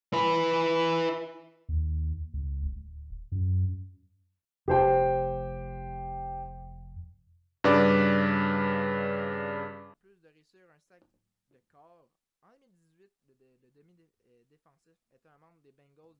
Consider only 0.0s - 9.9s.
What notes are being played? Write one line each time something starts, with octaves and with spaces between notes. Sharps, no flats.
E4 B4
D#2
C#2
D1
F#2
F1 G4 C5 G5
G2 C#3 B4 D5 D6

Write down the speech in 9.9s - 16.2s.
plus de réussir un sac de corps. En 2018, le, de- le demi-défensif était un membre des Bengals